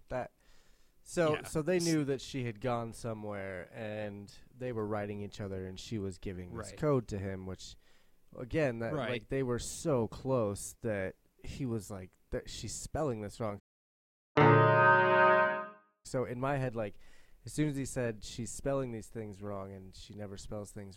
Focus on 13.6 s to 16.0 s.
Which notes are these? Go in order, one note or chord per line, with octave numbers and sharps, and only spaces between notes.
A#2 D3 F#3 G#3 D#4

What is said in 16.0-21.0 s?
So in my head, like. As soon as he said she's spelling these things wrong and she never spells things